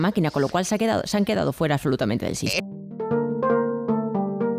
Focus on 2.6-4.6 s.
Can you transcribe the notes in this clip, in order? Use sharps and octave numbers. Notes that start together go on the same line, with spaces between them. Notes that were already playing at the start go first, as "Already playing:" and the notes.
Already playing: G3
D#3
A#3
A4
D3 A#3 A#4
A3
C5
D3 A#3 A#4
C4
D3 A3 A4
A3
G3 G4
D3
A#3 A#4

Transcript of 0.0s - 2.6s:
máquina, con lo cual se, ha quedado, se han quedado fuera absolutamente del sistema.